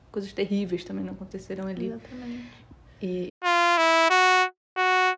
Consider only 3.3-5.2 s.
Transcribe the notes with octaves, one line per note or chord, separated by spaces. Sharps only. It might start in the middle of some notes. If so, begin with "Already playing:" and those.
F4
E4
F#4
F#4